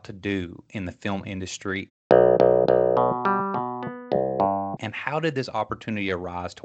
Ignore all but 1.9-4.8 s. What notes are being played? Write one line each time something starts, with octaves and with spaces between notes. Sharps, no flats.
B1
B1
B1
B2
G3
B2
B3
C2
G2